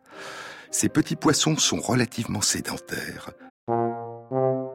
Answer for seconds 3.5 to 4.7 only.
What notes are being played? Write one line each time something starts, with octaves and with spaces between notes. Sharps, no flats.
A#2
C3